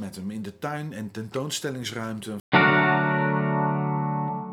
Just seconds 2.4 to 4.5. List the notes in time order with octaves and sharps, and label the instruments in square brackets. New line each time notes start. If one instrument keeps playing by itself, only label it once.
[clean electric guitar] D3 F#3 A3 D4 F#4 A#4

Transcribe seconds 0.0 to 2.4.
met hem in de tuin en tentoonstellingsruimte